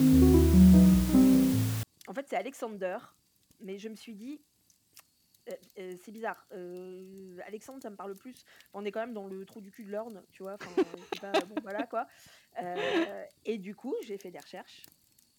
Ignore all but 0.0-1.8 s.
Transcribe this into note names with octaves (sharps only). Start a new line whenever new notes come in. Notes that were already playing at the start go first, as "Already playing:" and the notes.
Already playing: D#3 C4
D#2
F#4
D#2 E4
F#3
E3 D#4
B1
D#4
G3 C4
E3
A2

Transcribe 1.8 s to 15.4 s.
En fait, c'est Alexander, mais je me suis dit, euh, euh, c'est bizarre. Alexandre, ça me parle plus. On est quand même dans le trou du cul de l'orne, tu vois. Pas- bon, voilà quoi. Et du coup, j'ai fait des recherches.